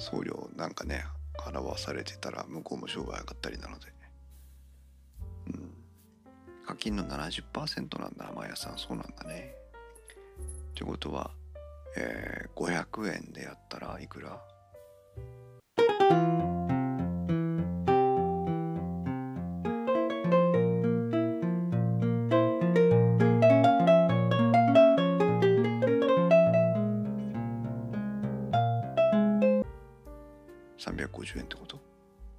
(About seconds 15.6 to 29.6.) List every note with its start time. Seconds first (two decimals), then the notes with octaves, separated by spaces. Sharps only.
15.79 A#4
15.89 G#4
16.00 G4
16.10 E3 F4
16.39 F2
16.69 C3
16.99 F2
17.29 E3
17.58 F2
17.87 C3 G4
18.17 F2
18.47 E3
18.76 F2
19.06 C3
19.36 F2
19.65 A#3 G#4
19.87 C5
19.95 E4
20.10 C#5
20.24 F3
20.32 C5
20.54 A#2 A#4
20.84 A#3
21.13 E4
21.42 F3
21.72 A#2
22.02 A#3
22.31 E4 C5
22.61 F3
22.76 A#4
22.91 A#2
23.20 A#3 G#4
23.42 E5
23.50 C#4
23.64 F5
23.80 F3
23.87 E5
24.09 A#2 C#5
24.31 C#5
24.39 A#3
24.54 F5
24.68 C#4
24.75 E5
24.97 F3 C#5
25.20 G#4
25.28 A#2
25.42 G4
25.57 A#3
25.64 G#4
25.82 C5
25.87 C#4 A#4
26.02 C#5
26.08 C5
26.17 F3
26.31 E5
26.46 A#2
26.54 E5
26.75 G#3
27.05 C2
27.34 A#2
27.64 C2
27.93 G#3
28.23 C2
28.53 A#2 F5
28.83 C2
28.97 E5
29.12 G#3
29.42 C5